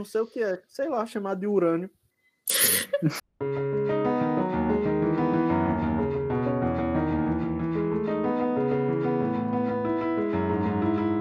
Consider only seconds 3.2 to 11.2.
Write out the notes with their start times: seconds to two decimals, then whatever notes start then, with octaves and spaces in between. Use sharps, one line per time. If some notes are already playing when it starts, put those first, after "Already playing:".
3.41 C#3
3.56 C#3
3.73 G#3
3.89 D#4
4.05 B3
4.21 D#3
4.37 F#3
4.53 D#2
4.69 G#3
4.85 D#3
5.02 E3
5.18 B3
5.33 E3
5.50 F#2
5.65 D#2
5.82 D#2
5.99 C#3
6.15 C#3
6.30 B2
6.46 C#4
6.62 E2
6.78 E2
6.95 D#3
7.11 D#2
7.27 E3
7.43 E3
7.59 E3
7.75 G#3
7.91 A3
8.07 D#4
8.24 B3
8.40 B3
8.56 C#3
8.71 C#3
8.88 E3
9.04 B3
9.20 A2
9.36 A2
9.53 B3
9.69 B3
9.85 E4
10.01 E4
10.17 G#3
10.33 F#2
10.50 G#2
10.66 G#2
10.82 E4
10.98 E4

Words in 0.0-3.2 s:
não sei o que é. Sei lá, chamado de urânio.